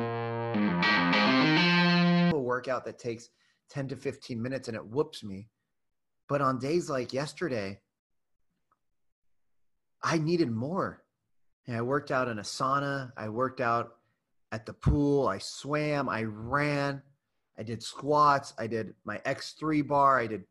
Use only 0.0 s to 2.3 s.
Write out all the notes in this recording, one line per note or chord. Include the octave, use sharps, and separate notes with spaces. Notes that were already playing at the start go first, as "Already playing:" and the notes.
Already playing: A#2
G#2
F2
G#2
F2
G#2
C3
D#3
F3